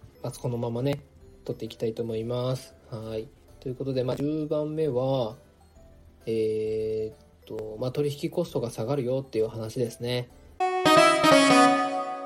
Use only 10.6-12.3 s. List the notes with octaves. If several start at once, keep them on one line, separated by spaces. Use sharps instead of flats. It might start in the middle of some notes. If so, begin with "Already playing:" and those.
Already playing: F#4
D#4
E4
D#4
C#4
B3